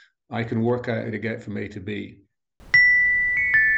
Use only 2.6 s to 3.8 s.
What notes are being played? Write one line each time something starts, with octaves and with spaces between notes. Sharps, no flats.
B6
C#7
A6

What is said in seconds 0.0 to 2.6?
I can work out how to get from A to B.